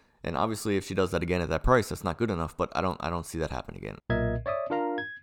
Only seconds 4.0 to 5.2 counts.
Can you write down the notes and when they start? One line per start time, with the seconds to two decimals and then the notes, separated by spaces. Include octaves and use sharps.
4.10 B1 A#2 A#4 D#5 E5 G#6
4.46 C#5 D5 E5 D#6
4.70 D4 F4 A#4 F5 A#5
4.98 G#6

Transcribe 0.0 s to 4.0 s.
And obviously, if she does that again at that price, that's not good enough. But I don't, I don't see that happen again.